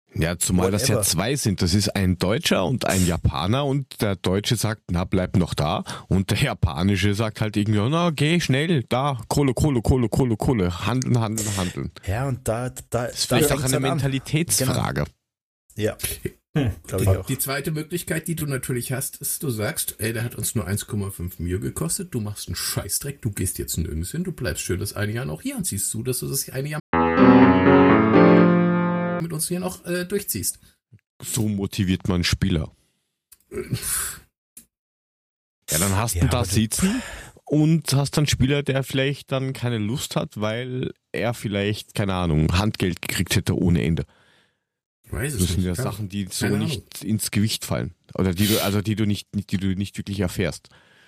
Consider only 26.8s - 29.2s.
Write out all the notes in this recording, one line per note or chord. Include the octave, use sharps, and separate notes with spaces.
E2
B2 G3 C4
F#2
C#3 F#3
A2
F3 A3 D4 G4
F3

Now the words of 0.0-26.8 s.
Ja, zumal Whatever. das ja zwei sind. Das ist ein Deutscher und ein Japaner und der Deutsche sagt, na, bleib noch da. Und der Japanische sagt halt irgendwie, na, geh schnell, da, Kohle, Kohle, Kohle, Kohle, Kohle, handeln, handeln, handeln. Ja, und da, da, das ist vielleicht auch eine Mentalitätsfrage. Genau. Ja. Hm, die, die, zweite Möglichkeit, die du natürlich hast, ist, du sagst, ey, der hat uns nur 1,5 Mio gekostet, du machst einen Scheißdreck, du gehst jetzt nirgends hin, du bleibst schön das eine Jahr noch hier und siehst zu, dass du das eine Jahr